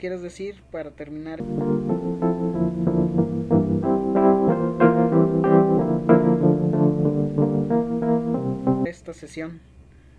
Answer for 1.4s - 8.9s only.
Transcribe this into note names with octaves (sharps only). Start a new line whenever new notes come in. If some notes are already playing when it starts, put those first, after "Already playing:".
Already playing: D3 G3 A#3 F4
D3 G3 A#3 F4
F3 C4 E4 A4
F3 C4 E4 A4
E2 D3 F3 A#3 E4
E2 D3 F3 A#3 E4
G2 E3 A#3
G2 E3 A#3
G3 C4 E4 G4
G3 C4 E4 G4
E3 A#3 F4 C5
E3 A#3 F4 C5
E3 G3 C4 G4
E3 G3 C4 G4
D3 F3 A#3 E4
D3 F3 A#3 E4
D3 F3 A3
D3 F3 A3
D3 G3 A#3
D3 G3 A#3
E3 A#3 E4
E3 A#3 E4
C3 G3 C4
C3 G3 C4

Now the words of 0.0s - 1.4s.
quieras decir para terminar